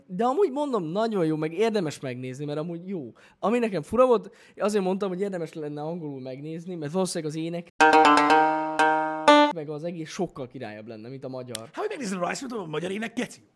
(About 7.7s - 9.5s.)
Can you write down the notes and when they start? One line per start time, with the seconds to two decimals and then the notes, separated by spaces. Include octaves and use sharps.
7.80 D#3
7.93 D#3
8.05 D3
8.17 D3
8.30 D#3
8.79 D#3
9.28 D4